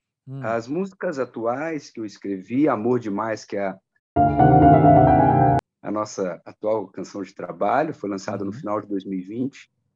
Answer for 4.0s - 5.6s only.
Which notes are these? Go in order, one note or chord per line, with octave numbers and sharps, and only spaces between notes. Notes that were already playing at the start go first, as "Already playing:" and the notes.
D2 F5
C3 D#3 F#5
D2 F5
E5
C3 D#3 F5
F#5
D2 G5
G#5
C3 D#3 G5
G5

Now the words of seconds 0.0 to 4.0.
Hum. As músicas atuais que eu escrevi, Amor Demais, que é a,